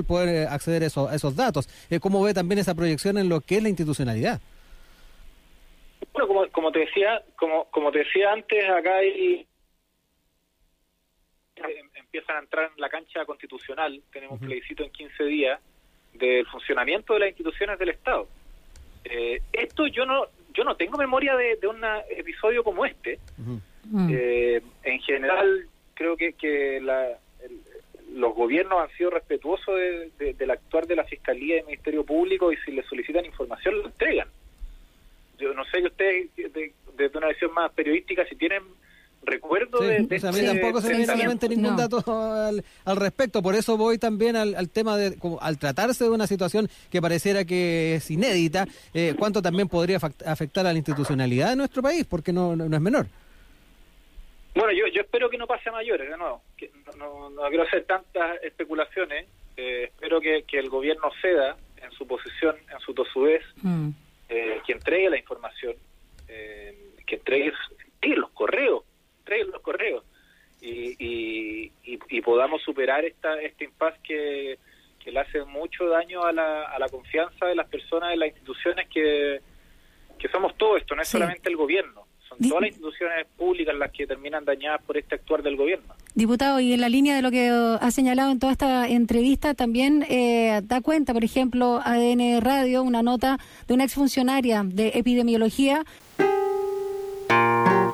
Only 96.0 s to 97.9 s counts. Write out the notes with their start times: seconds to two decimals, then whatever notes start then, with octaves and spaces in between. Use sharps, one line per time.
96.20 G4 G#4
97.30 A#2
97.66 F#3 G4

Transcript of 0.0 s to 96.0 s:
el poder acceder a esos, a esos datos. Eh, ¿Cómo ve también esa proyección en lo que es la institucionalidad? Bueno, como, como te decía, como, como te decía antes, acá hay em, empiezan a entrar en la cancha constitucional, tenemos un plebiscito en 15 días del funcionamiento de las instituciones del Estado. Eh, esto yo no yo no tengo memoria de, de un episodio como este. Mm. eh, en general, creo que, que la, los gobiernos han sido respetuosos de, del actuar de la Fiscalía y del Ministerio Público y si les solicitan información, lo entregan yo no sé que ustedes, desde una visión más periodística, si tienen recuerdo de, a mí tampoco se me viene a la mente ningún dato al, respecto, por eso voy también al, tema de, como, al tratarse de una situación que pareciera que es inédita, eh, cuánto también podría afectar a la institucionalidad de nuestro país, porque no, no, es menor. Bueno, yo, yo espero que no pase a mayores, de nuevo, que no, no, quiero hacer tantas especulaciones, eh, espero que, que el gobierno ceda en su posición, en su tosudez, mm eh, que entregue la información, eh, que entregue los correos, entregue los correos y, y, y, podamos superar esta este impasse que, que le hace mucho daño a la, a la confianza de las personas en las instituciones que, que somos todo esto, no es solamente el gobierno, son todas las instituciones públicas las que terminan dañadas por este actuar del gobierno. Diputado, y en la línea de lo que ha señalado en toda esta entrevista, también eh, da cuenta, por ejemplo, ADN Radio, una nota de una exfuncionaria de epidemiología